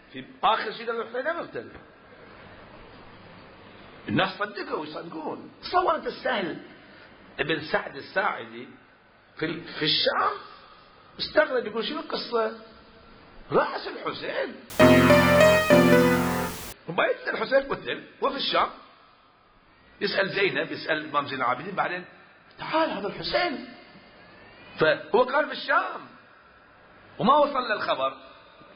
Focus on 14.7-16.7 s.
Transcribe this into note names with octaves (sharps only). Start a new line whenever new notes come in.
F2 C3 F3 B3 D#5
D5
D#5
F2 C3 F3 B3 D5
B4